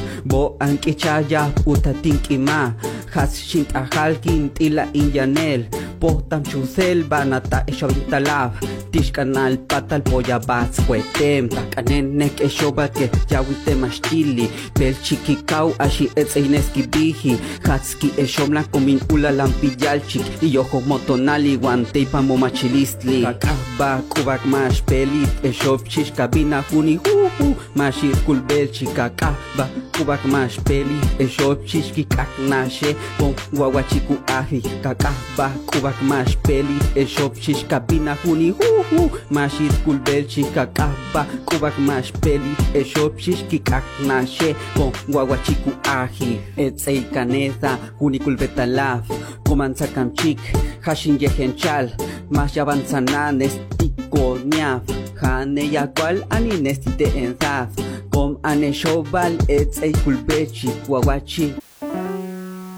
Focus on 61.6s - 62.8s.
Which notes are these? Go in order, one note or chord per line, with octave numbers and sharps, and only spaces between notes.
D4
E4
F#3 F#4
G4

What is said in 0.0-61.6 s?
bo ankichaya utatinki-ma has shint ajalkin tila inyanel. Pohtam chusel banata eshovintalab tixkanal patal poya bats huetem takanenek eshobat ke yawite mashtili bel chikikau ashi etzeineski bihi hatski eshomla komin ula lampiyalchik iyojo motonali guante ipamo machilistli kakaba kubak mash pelit eshob kabina huni huhu mashir kulbel chikakaba kubak mash pelit eshob kaknashe con guaguachiku ahi kakaba kubak mash pelit eshob kabina huni huhu mashir kulbel chikakaba kubak mash Eshopshish kikak nashe Con guaguachiku aji. Etzei kaneza Kunikul betalaf Koman sakam chik Hashin yehen Mas yaban sanan Estiko niaf. Hane yakual Aninesti te Om ane shobal etz ei kulbechi Guaguachi